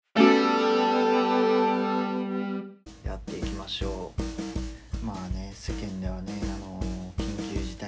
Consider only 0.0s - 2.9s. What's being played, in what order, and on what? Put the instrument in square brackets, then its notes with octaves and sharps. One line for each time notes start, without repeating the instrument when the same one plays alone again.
[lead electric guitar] G3 [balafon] A3 C#4 F#4 [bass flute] B3 [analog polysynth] A4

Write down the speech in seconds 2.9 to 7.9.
やっていきましょう。まあね世間ではね